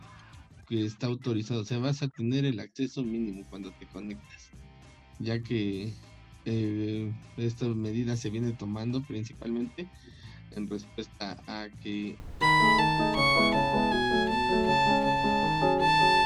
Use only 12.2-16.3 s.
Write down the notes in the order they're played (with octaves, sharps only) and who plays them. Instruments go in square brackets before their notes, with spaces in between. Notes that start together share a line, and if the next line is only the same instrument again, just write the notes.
[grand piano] D#3 [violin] B5
[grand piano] A3 D#4 G#4
[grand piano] D#3 [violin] A5
[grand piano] A3 D#4 G#4
[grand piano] C#3 [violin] C#6
[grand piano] G#3 B3 E4
[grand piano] C#3 [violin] A5
[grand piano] G#3 B3 E4
[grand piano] B2 [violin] G#5
[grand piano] F#3 A3
[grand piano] B2 [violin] A5
[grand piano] F#3 A3
[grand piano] C#3 [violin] A5
[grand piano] G#3 C#4
[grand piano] C#3 [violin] A5
[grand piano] G#3 C#4
D#3
F#3 C#4 G#4
[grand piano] D#3 [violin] A5
[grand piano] F#3 C#4 G#4